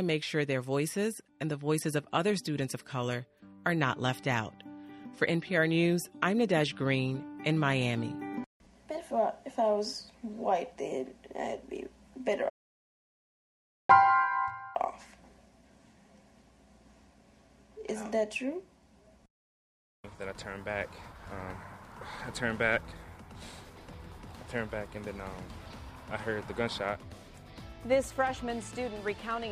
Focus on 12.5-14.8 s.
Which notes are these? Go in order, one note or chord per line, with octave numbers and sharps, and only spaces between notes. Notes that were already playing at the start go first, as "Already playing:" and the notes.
G5 B5 C6 F6 G6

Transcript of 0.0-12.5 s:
make sure their voices and the voices of other students of color are not left out. For NPR News, I'm Nadege Green in Miami. But if I, if I was white, then I'd be better